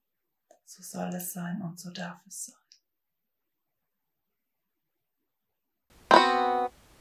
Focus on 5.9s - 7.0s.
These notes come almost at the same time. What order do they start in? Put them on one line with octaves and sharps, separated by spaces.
C4 B3 F#4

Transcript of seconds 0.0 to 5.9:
So soll es sein und so darf es sein.